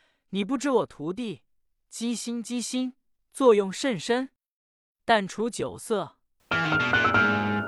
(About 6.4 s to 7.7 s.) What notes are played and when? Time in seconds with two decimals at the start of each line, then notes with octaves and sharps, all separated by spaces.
6.51 E3 F6
6.65 D#3
6.72 F6
6.80 B2
6.93 A#2 F#6
7.04 E6
7.14 G#2 F6